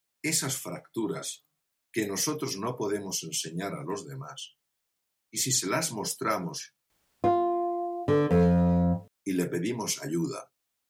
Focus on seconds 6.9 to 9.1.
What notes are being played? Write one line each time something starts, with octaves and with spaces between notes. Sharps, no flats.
F4
D3
F2